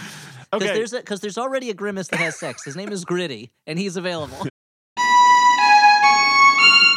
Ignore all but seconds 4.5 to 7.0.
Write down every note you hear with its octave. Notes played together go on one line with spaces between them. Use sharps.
B5
G#5
C#6
F6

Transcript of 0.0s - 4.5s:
Because Okay. there's because there's already a Grimace that has sex. His name is Gritty, and he's available.